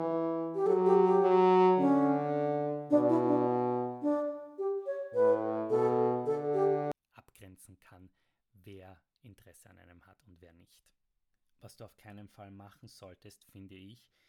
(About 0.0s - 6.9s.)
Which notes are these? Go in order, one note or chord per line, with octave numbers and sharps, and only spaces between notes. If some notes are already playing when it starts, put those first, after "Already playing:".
Already playing: E3
G4
F#3 A4
G4
G4
F#3
D3 C#4
B2 D4
E4
D4
D4
G4
C#5
A2 B4
B2 A4
D3 A4
G4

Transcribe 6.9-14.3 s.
abgrenzen kann, wer Interesse an einem hat und wer nicht. Was du auf keinen Fall machen solltest, finde ich,